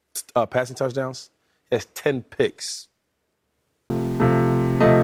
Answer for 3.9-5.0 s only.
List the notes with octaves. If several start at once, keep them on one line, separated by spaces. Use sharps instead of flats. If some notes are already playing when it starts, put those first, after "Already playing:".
Already playing: C3 F3 A3
C3 F3 A3
C3 F3 A3 D#5